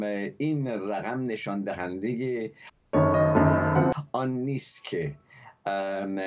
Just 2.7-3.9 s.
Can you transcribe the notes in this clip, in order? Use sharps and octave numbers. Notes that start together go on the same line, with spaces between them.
F#1 F#2 D#3 C#5
D#5
F#1 F#2 D#3
F3 C4 F#5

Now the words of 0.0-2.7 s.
این رقم نشان دهنده